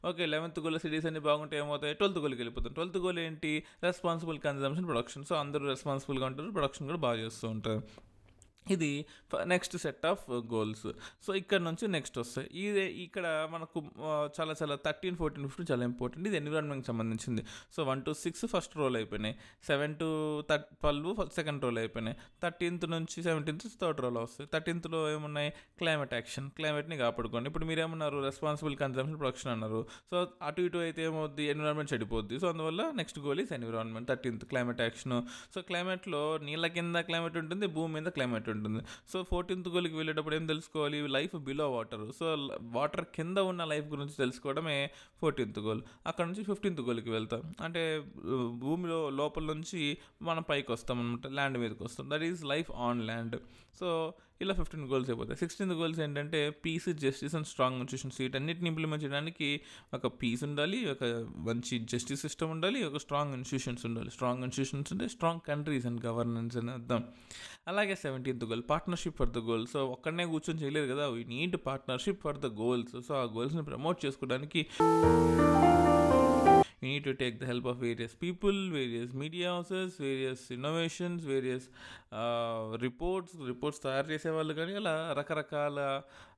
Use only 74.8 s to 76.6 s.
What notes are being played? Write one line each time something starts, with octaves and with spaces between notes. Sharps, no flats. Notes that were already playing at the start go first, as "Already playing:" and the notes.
Already playing: E3 A4
E2 A#4
E3 D4 D5
G5
F4 F5
E2
D4 D5
E2 C4 C5
E3 G4 G5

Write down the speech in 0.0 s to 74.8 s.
ఓకే లెవెన్త్ గోల్ సిటీస్ అన్ని బాగుంటాయి ఏమవుతాయి? ట్వెల్త్ గోల్కి వెళ్ళిపోతాయి ట్వెల్త్ గోల్ ఏంటి? రెస్పాన్సిబుల్ కన్జంప్షన్ ప్రొడక్షన్ సో అందరూ రెస్పాన్సిబుల్గా ఉంటారు. ప్రొడక్షన్ కూడా బాగా చేస్తూ ఉంటారు. ఇది next set of goals so ఇక్కడ నుంచి నెక్స్ట్ వస్తాయి. ఇది ఇక్కడ మనకు చాలా చాలా థర్టీన్ ఫోర్టీన్ ఫిఫ్టీన్ చాలా ఇంపార్టెంట్ ఇది ఎన్విరాన్మెంట్కి సంబంధించింది. So one to six first role అయిపోయినాయి. సెవెన్ టు థర్ ట్వెల్వ్ సెకండ్ రోల్ అయిపోయినాయి. థర్టీన్త్ నుంచి సెవెంటీన్త్ థర్డ్ రోల్ వస్తాయి. థర్టీన్త్లో ఏమున్నాయి? క్లైమేట్ యాక్షన్ క్లైమేట్ని కాపాడుకోండి. ఇప్పుడు మీరేమన్నారు? రెస్పాన్సిబుల్ కన్సంప్షన్ ప్రొడక్షన్ అన్నారు. సో అటు ఇటు అయితే ఏమవుద్ది? ఎన్విరాన్మెంట్ చెడిపోద్ది. సో అందువల్ల next goal is environment thirteenth climate action so క్లైమేట్లో నీళ్ళ కింద క్లైమేట్ ఉంటుంది. భూమి మీద క్లైమేట్ ఉంటుంది సో ఫోర్టీన్త్ గోల్కి వెళ్ళేటప్పుడు ఏం తెలుసుకోవాలి? Life below water. So water కింద ఉన్న లైఫ్ గురించి తెలుసుకోవడమే ఫోర్టీన్త్ గోల్. అక్కడ నుంచి ఫిఫ్టీన్త్ గోల్కి వెళ్తాం. అంటే భూమిలో లోపల నుంచి మనం పైకి వస్తాం అనమాట ల్యాండ్ మీదకి వస్తాం. That is life on land. So ఇలా ఫిఫ్టీన్ గోల్స్ అయిపోతాయి సిక్స్టీన్త్ గోల్స్ ఏంటంటే peace justice and strong institutions వీటన్నిటిని ఇంప్లిమెంట్ చేయడానికి ఒక పీస్ ఉండాలి ఒక మంచి జస్టిస్ సిస్టమ్ ఉండాలి ఒక స్ట్రాంగ్ ఇన్స్టిట్యూషన్స్ ఉండాలి. స్ట్రాంగ్ ఇన్స్టిట్యూషన్స్ అంటే స్ట్రాంగ్ కంట్రీస్ అండ్ గవర్నెన్స్ అని అర్థం. అలాగే seventeenth goal partnership for the goal so ఒక్కడనే కూర్చొని చేయలేదు కదా we need partnership for the goals so ఆ గోల్స్ని ప్రమోట్ చేసుకోవడానికి